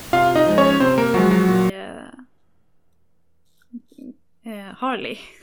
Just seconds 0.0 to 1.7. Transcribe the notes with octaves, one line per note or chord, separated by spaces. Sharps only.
C3 F4 F5
D#4 D#5
F3 G#3
C#4 C#5
C3 C4 C5
A#3 A#4
F3 F#3 G#3 F#4
F#3 F#4
A#2